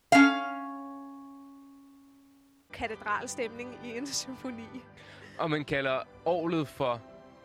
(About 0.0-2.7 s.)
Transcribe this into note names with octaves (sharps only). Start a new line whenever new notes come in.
C#4 F5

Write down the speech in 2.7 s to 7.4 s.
katedralstemning i en symfoni. Og man kalder orglet for